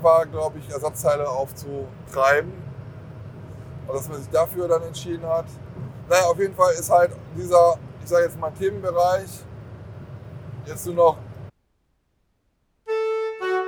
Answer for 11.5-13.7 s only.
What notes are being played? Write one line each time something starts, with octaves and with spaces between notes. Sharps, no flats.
A4
F#4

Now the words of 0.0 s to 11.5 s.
war, glaube ich, Ersatzteile aufzutreiben. Und dass man sich dafür dann entschieden hat. Naja, auf jeden Fall ist halt dieser, ich sage jetzt mal Themenbereich, jetzt nur noch